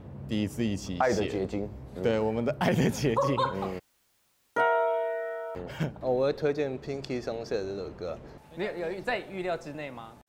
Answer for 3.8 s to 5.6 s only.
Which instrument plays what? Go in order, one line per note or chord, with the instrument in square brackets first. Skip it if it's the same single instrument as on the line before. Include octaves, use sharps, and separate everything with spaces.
[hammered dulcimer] A#4 E5 F#5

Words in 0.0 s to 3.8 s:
第一次一起爱的写结晶。对我们的爱的结晶。